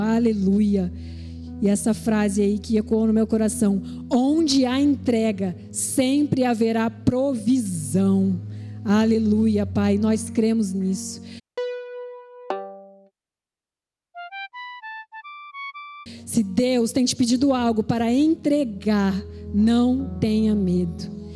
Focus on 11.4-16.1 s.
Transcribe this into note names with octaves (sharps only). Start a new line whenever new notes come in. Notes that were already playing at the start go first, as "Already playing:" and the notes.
B4
G3
F5
G5
B5
A5
A5
D6
C#6
D6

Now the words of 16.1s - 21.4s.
Se Deus tem te pedido algo para entregar, não tenha medo.